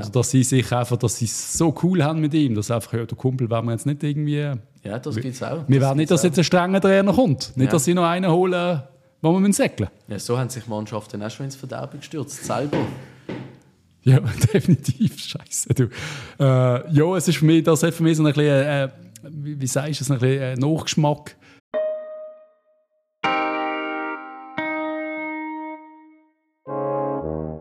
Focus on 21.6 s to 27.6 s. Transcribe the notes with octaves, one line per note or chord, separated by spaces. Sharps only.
D#5
C4 D#4 G4 A#4
D#4
C#3 A3 C#4 D#4 C5
D#2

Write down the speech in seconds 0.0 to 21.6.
Oder dass sie sich einfach, dass sie es so cool haben mit ihm, dass einfach, ja, der Kumpel werden wir jetzt nicht irgendwie... Ja, das gibt es auch. Wir werden nicht, dass auch. jetzt ein strenger Trainer kommt. Nicht, ja. dass sie noch einen holen, wo wir säckeln Ja, so haben sich Mannschaften auch schon ins Verderben gestürzt, selber. Ja, definitiv. Scheiße. Du. Äh, ja, es ist für mich, das hat für mich so ein bisschen, äh, wie, wie sagst du, ein bisschen äh, Nachgeschmack,